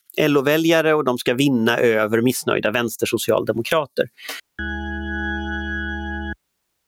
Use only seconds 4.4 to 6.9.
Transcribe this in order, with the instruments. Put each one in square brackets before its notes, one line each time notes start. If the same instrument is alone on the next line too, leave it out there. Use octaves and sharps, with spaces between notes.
[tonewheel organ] D2 G#3 E4 G#5 F#6 G#6